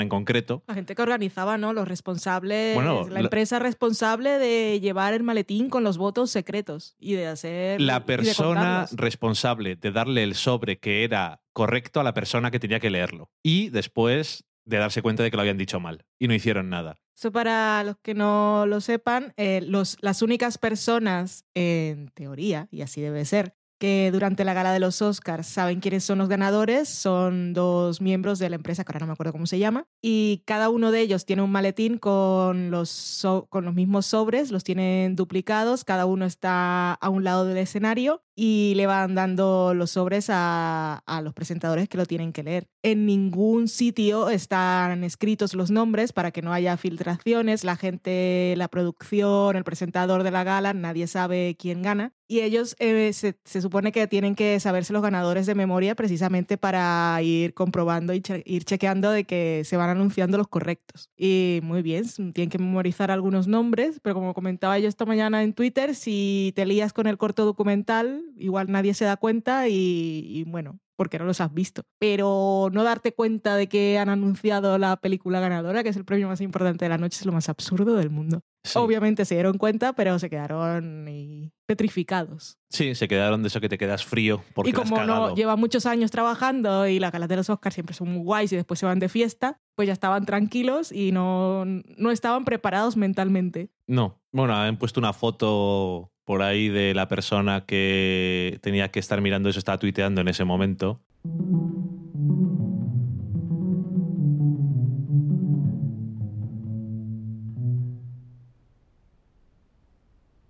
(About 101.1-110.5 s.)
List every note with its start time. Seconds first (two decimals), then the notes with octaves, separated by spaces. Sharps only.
101.25 E3
101.40 F#3
101.54 E3
102.15 D3
102.30 F#3
102.45 E3
102.60 A2
102.82 B2
103.04 F#2
103.20 G#2
103.35 E3
103.50 E3
103.62 F#3
103.73 E3
103.84 F#3
103.95 E3
104.18 D3
104.40 D3
104.55 C#3
104.71 B2
104.85 C#3
105.08 D3
105.31 F#3
105.43 D3
105.53 C#3
105.65 A2
106.21 G#2
106.44 A2
106.67 A2
107.57 B2